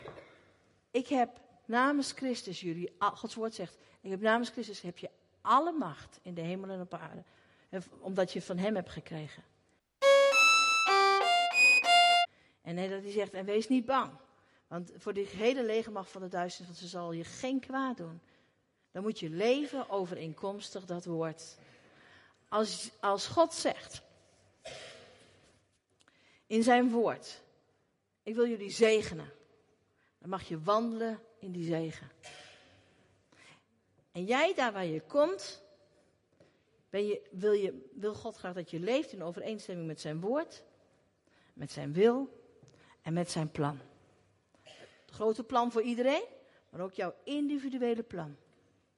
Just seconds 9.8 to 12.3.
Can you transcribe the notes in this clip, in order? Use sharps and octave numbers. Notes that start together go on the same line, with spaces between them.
C#5
E6
G4
F5
D#7
F5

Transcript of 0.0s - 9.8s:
ik heb namens Christus jullie, Gods woord zegt, ik heb namens Christus heb je alle macht in de hemel en op aarde. Omdat je van hem hebt gekregen.